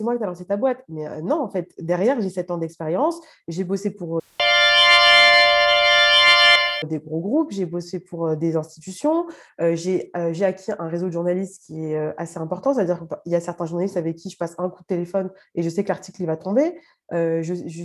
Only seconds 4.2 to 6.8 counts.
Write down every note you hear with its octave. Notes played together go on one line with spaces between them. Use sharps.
D5 F5 C6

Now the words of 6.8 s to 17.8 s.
euh, des gros groupes, j'ai bossé pour des institutions, j'ai acquis un réseau de journalistes qui est assez important, c'est-à-dire qu'il y a certains journalistes avec qui je passe un coup de téléphone et je sais que l'article va tomber. Je,